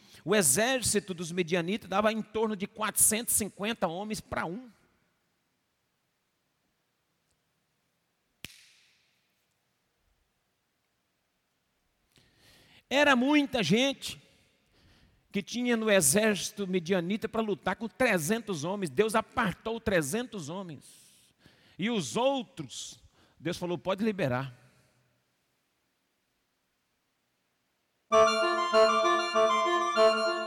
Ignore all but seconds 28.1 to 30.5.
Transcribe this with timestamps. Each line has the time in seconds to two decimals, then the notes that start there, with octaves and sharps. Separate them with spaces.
28.12 A3 D6
28.27 F6
28.43 F4
28.57 C6
28.73 A3 F6
28.89 D6
29.04 F4 D6
29.19 F6
29.34 A3 D6
29.49 C6
29.65 F4 C6
29.80 D6
29.96 A3 F6
30.16 F6
30.27 F4